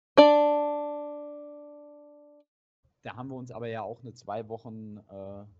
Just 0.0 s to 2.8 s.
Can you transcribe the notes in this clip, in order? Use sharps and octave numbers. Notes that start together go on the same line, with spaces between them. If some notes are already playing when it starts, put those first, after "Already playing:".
D4 D5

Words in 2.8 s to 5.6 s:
da haben wir uns aber ja auch eine zwei Wochen äh,